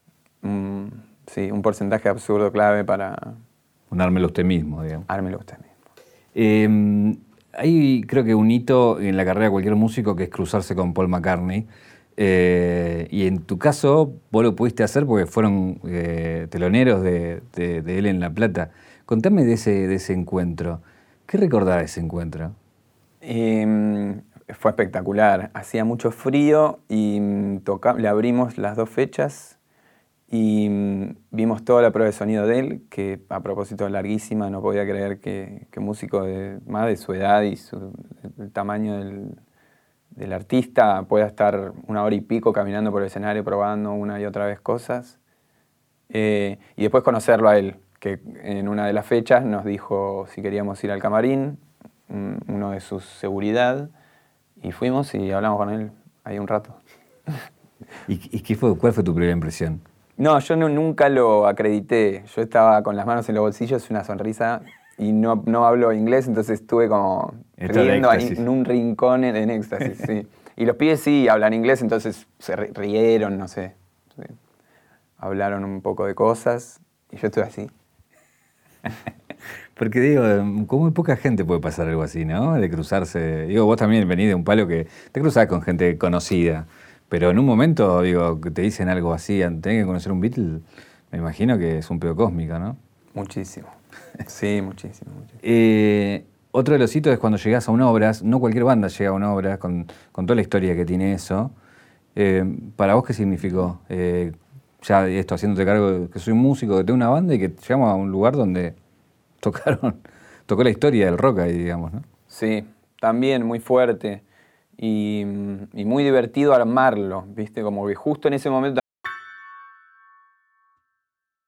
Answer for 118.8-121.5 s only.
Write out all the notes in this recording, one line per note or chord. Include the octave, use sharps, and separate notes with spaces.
C#6 E6 F#6 G6 A6 C#7